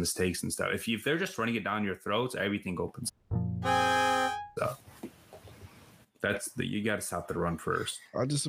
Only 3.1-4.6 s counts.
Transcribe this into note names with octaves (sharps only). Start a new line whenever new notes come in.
F#2 A#2 F3
C4 G#4 G5 G#5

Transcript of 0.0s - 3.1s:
mistakes and stuff. If you, if they're just running it down your throats, everything opens